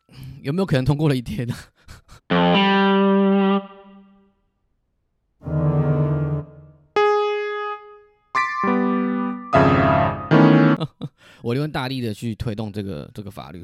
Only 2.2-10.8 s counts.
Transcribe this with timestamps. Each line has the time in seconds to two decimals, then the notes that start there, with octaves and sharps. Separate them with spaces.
2.31 F2
2.54 G3
5.43 E2 D3 D#3
6.96 G#4
8.35 C6 D6 A6 B6 D7
8.63 G3 B3
9.53 G#1 F2 C#3 E5 F5 D#6
10.31 D#3 E3 A3 B3 C#4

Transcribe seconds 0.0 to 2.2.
有没有可能通过了一天呢？